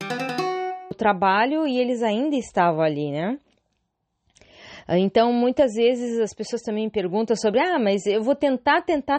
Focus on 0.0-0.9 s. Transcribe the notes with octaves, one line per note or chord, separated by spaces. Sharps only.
G3
B3
C4
B3
F#4